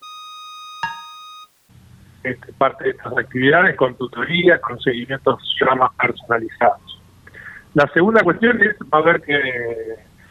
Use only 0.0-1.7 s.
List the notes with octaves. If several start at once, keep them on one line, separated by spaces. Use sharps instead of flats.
D#6
A#5 G#6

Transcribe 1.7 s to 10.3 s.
este, parte de estas actividades con tutorías, con seguimientos ya más personalizados. La segunda cuestión es, va a ver que,